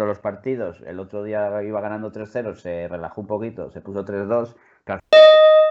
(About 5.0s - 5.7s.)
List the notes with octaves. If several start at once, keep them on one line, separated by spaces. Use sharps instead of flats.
D#5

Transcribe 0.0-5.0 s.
los partidos. El otro día iba ganando 3-0, se relajó un poquito, se puso 3-2, pero al